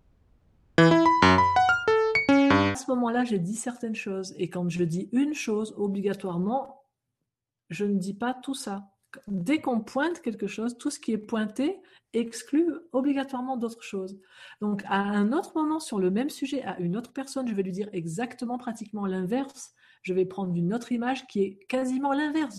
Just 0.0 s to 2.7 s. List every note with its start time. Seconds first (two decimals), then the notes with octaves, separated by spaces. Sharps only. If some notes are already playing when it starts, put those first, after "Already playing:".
0.78 E3
0.91 E4
1.06 B5
1.22 F#2
1.38 B5
1.56 F#5
1.69 F6
1.88 A4
2.15 C#7
2.29 C#4
2.50 G2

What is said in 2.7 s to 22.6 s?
ce moment-là, j'ai dit certaines choses. Et quand je dis une chose, obligatoirement, je ne dis pas tout ça. Dès qu'on pointe quelque chose, tout ce qui est pointé exclut obligatoirement d'autres choses. Donc, à un autre moment sur le même sujet, à une autre personne, je vais lui dire exactement pratiquement l'inverse. Je vais prendre une autre image qui est quasiment l'inverse